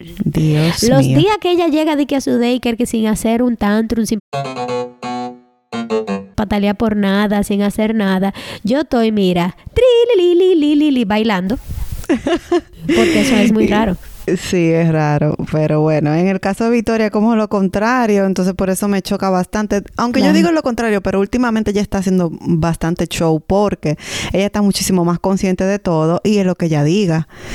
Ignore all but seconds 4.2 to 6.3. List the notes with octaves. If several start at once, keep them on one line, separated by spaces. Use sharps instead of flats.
C#3
C3
B2
B2
B2
A#2
A2
G2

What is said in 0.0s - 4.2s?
Dios Los mío. días que ella llega de que a su daycare, que sin hacer un tantrum, sin